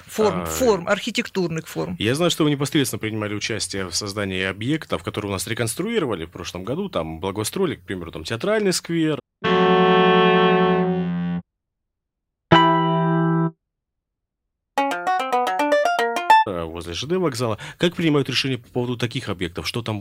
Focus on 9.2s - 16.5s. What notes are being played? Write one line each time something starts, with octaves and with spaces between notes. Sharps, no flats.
F2 F#3 A3
E3 E4 G4 F#5 B5
C#4
F3
F#4
C4
B3
F#3
D4
D5
F5
A#3
F4
A5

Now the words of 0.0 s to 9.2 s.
форм, а... форм архитектурных форм. Я знаю, что вы непосредственно принимали участие в создании объектов, которые у нас реконструировали в прошлом году. Там благоустроили, к примеру, там театральный сквер